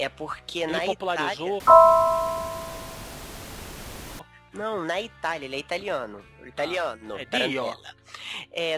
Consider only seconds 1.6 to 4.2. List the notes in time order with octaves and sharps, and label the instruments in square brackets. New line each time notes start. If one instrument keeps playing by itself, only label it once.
[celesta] E5 B5 C6 E6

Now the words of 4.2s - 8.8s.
Itália, Não, na Itália, ele é italiano. Italiano. é tarantela. Dio. É,